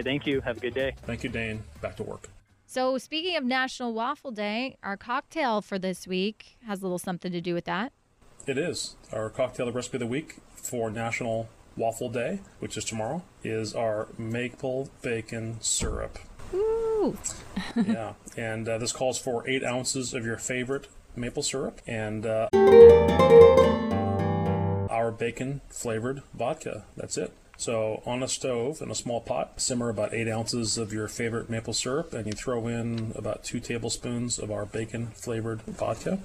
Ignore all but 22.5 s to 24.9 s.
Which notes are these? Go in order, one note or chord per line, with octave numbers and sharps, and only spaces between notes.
A3 G4
C5
A#4
E2
D5
E3 D5
C5
A#4
E2
C5
C5
A3 D5
G2
E3
G2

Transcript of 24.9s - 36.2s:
our bacon flavored vodka. That's it. So on a stove in a small pot, simmer about eight ounces of your favorite maple syrup, and you throw in about two tablespoons of our bacon flavored vodka.